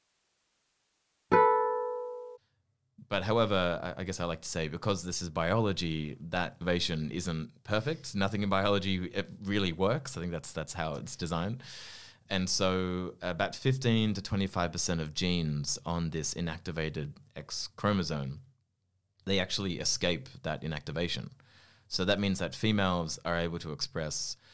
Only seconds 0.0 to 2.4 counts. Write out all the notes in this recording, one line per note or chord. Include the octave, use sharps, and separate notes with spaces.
A4 B4